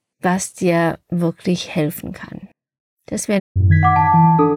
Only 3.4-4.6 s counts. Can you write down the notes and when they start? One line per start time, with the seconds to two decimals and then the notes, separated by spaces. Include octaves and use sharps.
3.56 F#2 A2
3.70 D#3 G#6 B6
3.83 F#5 D6
3.96 A5
4.14 E3
4.39 D4 A4 D#6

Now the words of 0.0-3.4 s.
was dir wirklich helfen kann. Das wäre